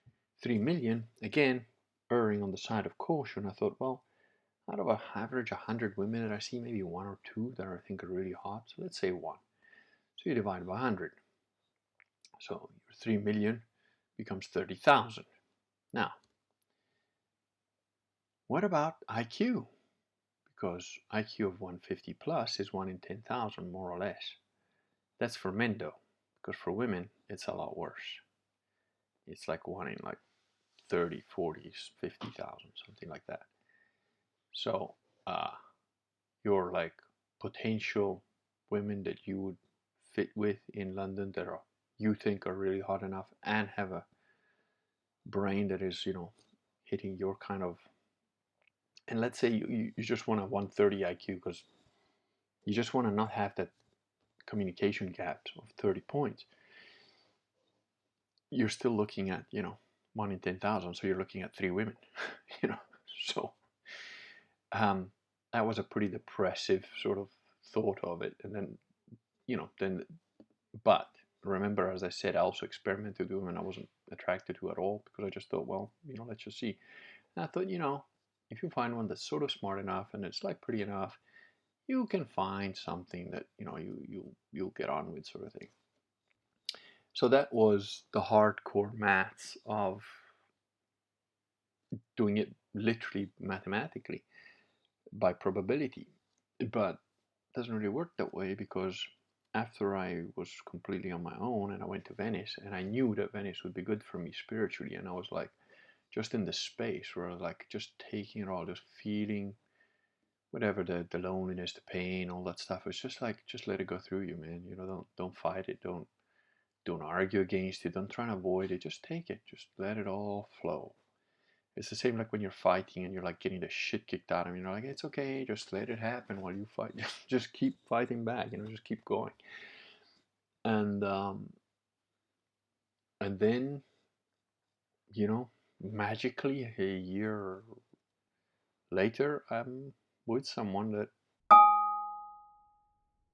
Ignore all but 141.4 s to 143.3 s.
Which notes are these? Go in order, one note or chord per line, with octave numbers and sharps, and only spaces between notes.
G#5 D#6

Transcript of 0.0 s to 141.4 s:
3 million, again, erring on the side of caution, I thought, well, out of an average 100 women that I see, maybe one or two that I think are really hot. So let's say one. So you divide by 100. So your 3 million becomes 30,000. Now, what about IQ? Because IQ of 150 plus is 1 in 10,000 more or less. That's for men though, because for women it's a lot worse. It's like 1 in like 30, 40, 50,000, something like that. So, uh, your like potential women that you would fit with in London that are you think are really hot enough and have a brain that is, you know, hitting your kind of. And let's say you, you just want a 130 IQ because you just want to not have that communication gap of 30 points. You're still looking at, you know, one in 10,000. So you're looking at three women, you know. So um, that was a pretty depressive sort of thought of it. And then, you know, then, but remember, as I said, I also experimented with women I wasn't attracted to at all because I just thought, well, you know, let's just see. And I thought, you know, if you find one that's sort of smart enough and it's like pretty enough, you can find something that you know you you you'll get on with, sort of thing. So that was the hardcore maths of doing it literally mathematically by probability, but it doesn't really work that way because after I was completely on my own and I went to Venice and I knew that Venice would be good for me spiritually and I was like just in the space where I was like just taking it all, just feeling whatever the, the loneliness, the pain, all that stuff. It's just like just let it go through you, man. You know, don't don't fight it. Don't don't argue against it. Don't try and avoid it. Just take it. Just let it all flow. It's the same like when you're fighting and you're like getting the shit kicked out of you. You're like, it's okay, just let it happen while you fight. just keep fighting back, you know, just keep going. And um, and then, you know, magically a year later, I'm with someone that